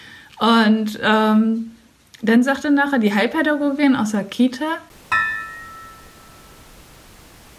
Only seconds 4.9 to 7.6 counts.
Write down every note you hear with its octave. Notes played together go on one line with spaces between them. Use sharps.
E6 A6 A#6 D#7